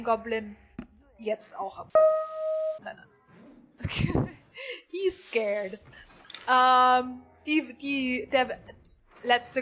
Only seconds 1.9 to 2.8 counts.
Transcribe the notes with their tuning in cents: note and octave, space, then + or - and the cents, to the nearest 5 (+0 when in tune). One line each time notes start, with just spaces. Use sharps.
D#5 +20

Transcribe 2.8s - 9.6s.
Rennen. He's scared. Ähm, die, die, der letzte